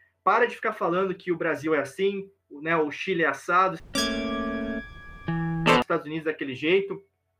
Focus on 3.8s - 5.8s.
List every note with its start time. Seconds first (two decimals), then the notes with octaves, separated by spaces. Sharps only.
3.95 A3 A#3 C#4 D6 G#6
5.28 E3
5.67 B2 D4 A4 C5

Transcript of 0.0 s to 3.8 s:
Para de ficar falando que o Brasil é assim, né, o Chile é assado, os